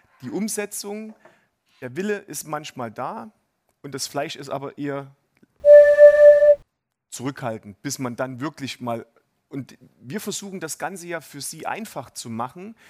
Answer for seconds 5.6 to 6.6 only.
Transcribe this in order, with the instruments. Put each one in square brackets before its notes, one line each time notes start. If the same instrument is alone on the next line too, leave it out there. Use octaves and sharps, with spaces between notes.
[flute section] D5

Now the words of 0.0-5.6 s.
die Umsetzung, der Wille ist manchmal da und das Fleisch ist aber eher